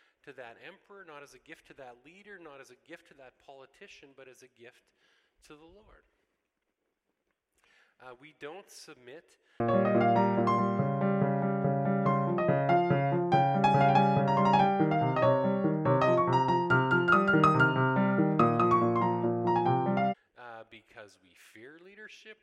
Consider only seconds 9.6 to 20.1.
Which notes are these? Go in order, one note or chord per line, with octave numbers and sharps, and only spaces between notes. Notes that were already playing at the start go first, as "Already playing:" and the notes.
Already playing: A#2
G3 C#5
D#5
A#2
F5
G3 A#5
A#2
C6
G3
C#3
G3
C#3
G3
C#3
G3
C#3 C6
F3
D#5
C#3
F3 F5
C#3
F3
C#3 G5
G3
G#5
C#3
F5
G5
G3 G#5
C#3
A#5
G3 C6
A#5
G#5
G3 G5
D#3
F5
C3
D#5
C3 C#5
G3
D#3
C3 C#5
D#5
F3
C#6
C3
A#5
F3 A#5
C3 F6
F3 F6
F6
G3 D#6
F6
D#3
D#6
C3
F6
C3
G3
D#3
A#2 D#6
F3 D#6
C#6
A#2
C6
F3 A#5
A#2
F3 A#5
G#5
C3 G5
G3
F5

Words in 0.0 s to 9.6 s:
to that emperor, not as a gift to that leader, not as a gift to that politician, but as a gift to the Lord. Uh, we don't submit